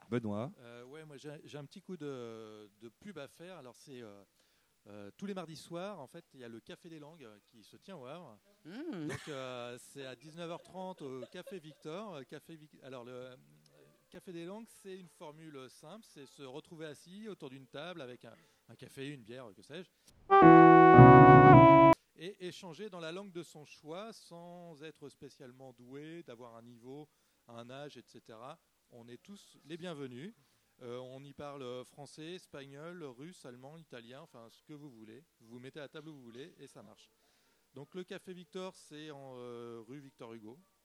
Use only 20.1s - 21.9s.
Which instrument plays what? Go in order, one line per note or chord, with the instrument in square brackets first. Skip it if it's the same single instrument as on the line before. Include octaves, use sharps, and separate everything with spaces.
[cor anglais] G4
[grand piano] E3 [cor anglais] F#4
[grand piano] B2
C#3
D3
D3
D3
[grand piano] C#3 [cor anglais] E4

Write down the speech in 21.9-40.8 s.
et échanger dans la langue de son choix sans être spécialement doué, d'avoir un niveau, un âge, etc. On est tous les bienvenus. Euh, on y parle français, espagnol, russe, allemand, italien, enfin ce que vous voulez. Vous vous mettez à la table où vous voulez et ça marche. Donc le Café Victor, c'est en euh, rue Victor Hugo.